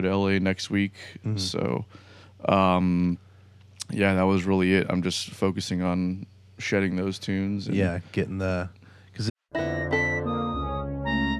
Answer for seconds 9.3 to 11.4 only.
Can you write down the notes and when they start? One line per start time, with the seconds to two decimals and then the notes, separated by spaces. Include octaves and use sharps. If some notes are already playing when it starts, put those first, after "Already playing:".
9.55 F2 D3 B3 E4 A#6
9.91 C4 A4 B6
10.25 A#3 D#6
10.54 C#2 C#4
11.04 A3 A#5